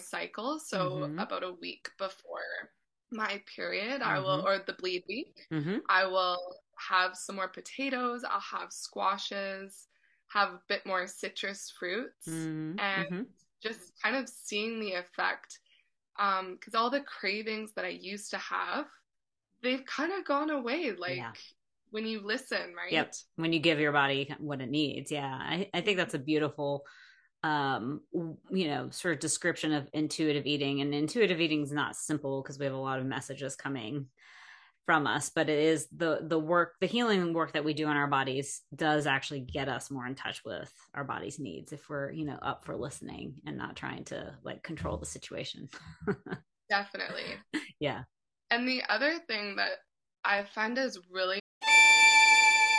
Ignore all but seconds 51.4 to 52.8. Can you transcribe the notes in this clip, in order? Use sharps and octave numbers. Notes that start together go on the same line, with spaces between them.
A5 D7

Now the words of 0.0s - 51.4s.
cycle. So mm-hmm. about a week before my period, mm-hmm. I will, mm-hmm. or the bleed week, mm-hmm. I will have some more potatoes. I'll have squashes, have a bit more citrus fruits, mm-hmm. and mm-hmm. just kind of seeing the effect. Because um, all the cravings that I used to have, they've kind of gone away. Like, yeah when you listen, right? Yep. When you give your body what it needs. Yeah. I, I think that's a beautiful um you know sort of description of intuitive eating and intuitive eating is not simple because we have a lot of messages coming from us but it is the the work the healing work that we do on our bodies does actually get us more in touch with our body's needs if we're you know up for listening and not trying to like control the situation. Definitely. Yeah. And the other thing that i find has really